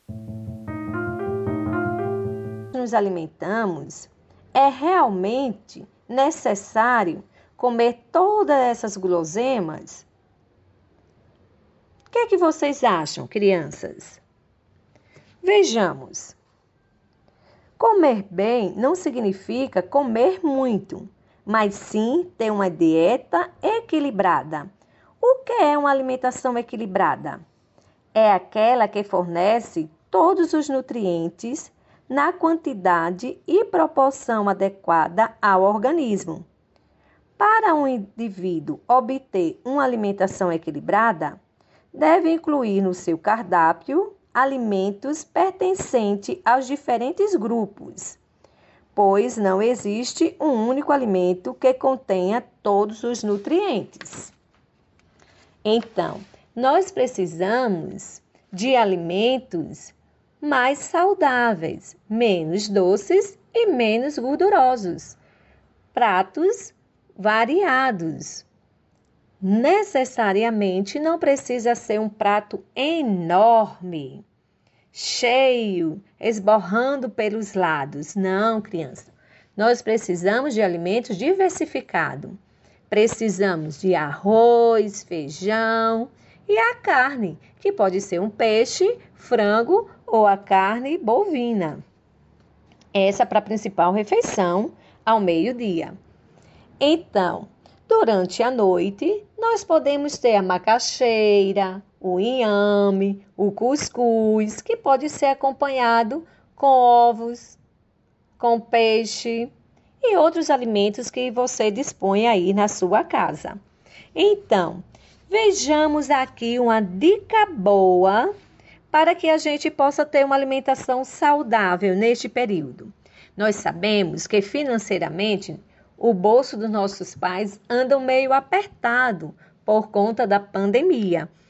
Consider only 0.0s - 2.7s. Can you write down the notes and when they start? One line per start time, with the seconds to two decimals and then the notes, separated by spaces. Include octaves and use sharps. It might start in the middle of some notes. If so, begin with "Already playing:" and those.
0.09 A2
0.28 A2
0.47 A2
0.67 A2 D#4
0.87 A2
0.94 F4
1.07 A2
1.19 G4
1.27 A2
1.46 A2 D#4
1.66 A2
1.73 F4
1.85 A2
1.99 G4
2.04 A2
2.25 A2
2.45 A2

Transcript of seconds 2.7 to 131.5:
nos alimentamos é realmente necessário comer todas essas guloseimas? que é que vocês acham, crianças? Vejamos. Comer bem não significa comer muito, mas sim ter uma dieta equilibrada. O que é uma alimentação equilibrada? É aquela que fornece todos os nutrientes na quantidade e proporção adequada ao organismo. Para um indivíduo obter uma alimentação equilibrada, deve incluir no seu cardápio alimentos pertencentes aos diferentes grupos, pois não existe um único alimento que contenha todos os nutrientes. Então, nós precisamos de alimentos mais saudáveis, menos doces e menos gordurosos. Pratos variados. Necessariamente não precisa ser um prato enorme, cheio, esborrando pelos lados. Não, criança. Nós precisamos de alimentos diversificados. Precisamos de arroz, feijão e a carne, que pode ser um peixe, frango ou a carne bovina. Essa para a principal refeição ao meio-dia. Então, durante a noite, nós podemos ter a macaxeira, o inhame, o cuscuz, que pode ser acompanhado com ovos, com peixe e outros alimentos que você dispõe aí na sua casa. Então, vejamos aqui uma dica boa para que a gente possa ter uma alimentação saudável neste período. Nós sabemos que financeiramente o bolso dos nossos pais anda meio apertado por conta da pandemia,